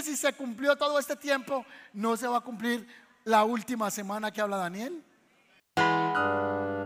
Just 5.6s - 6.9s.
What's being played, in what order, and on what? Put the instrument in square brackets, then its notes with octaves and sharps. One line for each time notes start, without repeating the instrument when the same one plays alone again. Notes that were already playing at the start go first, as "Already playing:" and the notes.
[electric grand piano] E3 [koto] G#3 F4 [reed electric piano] F#5 B5
[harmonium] G2 D4 [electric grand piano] D#6 F6 F#6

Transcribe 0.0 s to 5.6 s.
si se cumplió todo este tiempo, no se va a cumplir la última semana que habla Daniel?